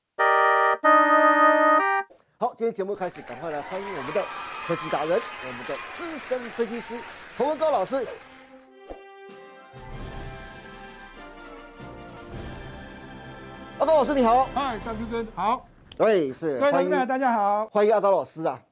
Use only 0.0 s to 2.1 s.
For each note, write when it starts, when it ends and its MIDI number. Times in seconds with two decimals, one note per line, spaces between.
0.19 0.73 67
0.19 0.73 70
0.19 0.73 74
0.19 0.73 75
0.84 1.78 62
0.84 1.78 63
0.84 1.78 75
1.79 2.00 67
1.79 2.00 79
1.79 2.00 82